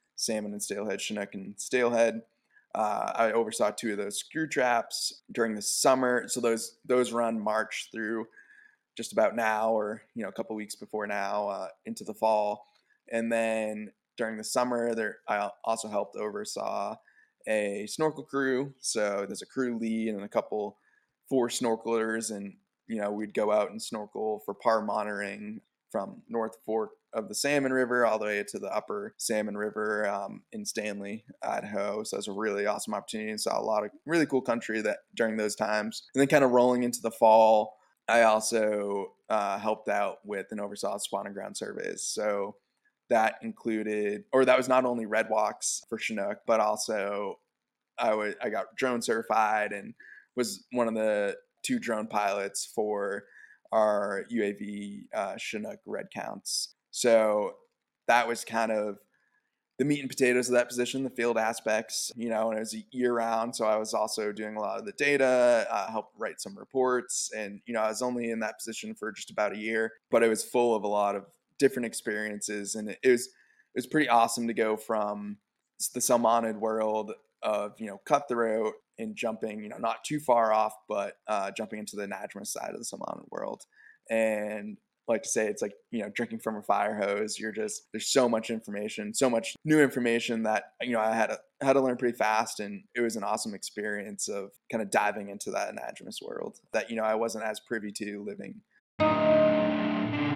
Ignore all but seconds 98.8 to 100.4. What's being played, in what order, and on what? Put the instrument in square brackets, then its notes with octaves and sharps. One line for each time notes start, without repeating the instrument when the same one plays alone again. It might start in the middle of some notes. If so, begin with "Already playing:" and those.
[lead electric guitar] A2 D4 [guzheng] D#4
[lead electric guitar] C#3 D4